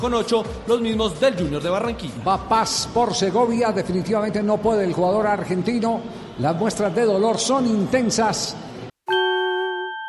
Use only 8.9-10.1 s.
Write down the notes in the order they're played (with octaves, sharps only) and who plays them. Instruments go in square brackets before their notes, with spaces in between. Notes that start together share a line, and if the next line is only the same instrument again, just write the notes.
[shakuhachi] F#4 [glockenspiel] A5 G6 G7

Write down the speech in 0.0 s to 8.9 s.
con 8, los mismos del Junior de Barranquilla. Va Paz por Segovia, definitivamente no puede el jugador argentino. Las muestras de dolor son intensas.